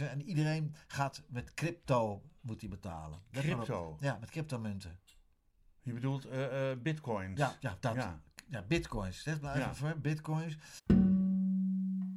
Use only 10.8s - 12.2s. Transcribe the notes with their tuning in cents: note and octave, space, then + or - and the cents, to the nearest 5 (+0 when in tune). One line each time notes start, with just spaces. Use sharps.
F#3 +40